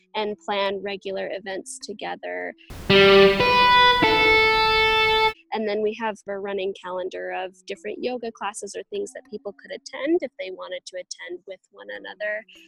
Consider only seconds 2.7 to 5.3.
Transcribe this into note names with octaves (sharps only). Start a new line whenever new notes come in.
G3
B4
A4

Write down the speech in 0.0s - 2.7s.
and plan regular events together.